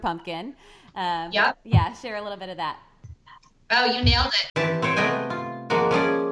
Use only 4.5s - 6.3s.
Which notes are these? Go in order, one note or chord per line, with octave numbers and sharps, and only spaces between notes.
E3 C4 G4 A5
C4 C5 C#5 G5
C3 A3 B3 D#5 G5 G#5
F4
F3 G#3 A#3 F#4
F3 C#4 G#4 D5